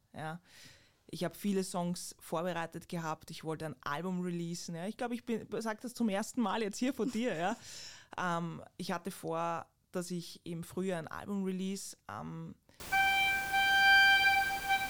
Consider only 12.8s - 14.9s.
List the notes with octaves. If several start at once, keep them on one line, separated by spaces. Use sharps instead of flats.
G5
G5
G5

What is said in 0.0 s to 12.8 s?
Ja. Ich habe viele Songs vorbereitet gehabt. Ich wollte ein Album releasen. Ja. Ich glaube, ich sage das zum ersten Mal jetzt hier vor dir. Ja. Ähm, ich hatte vor, dass ich im Frühjahr ein Album release, ähm,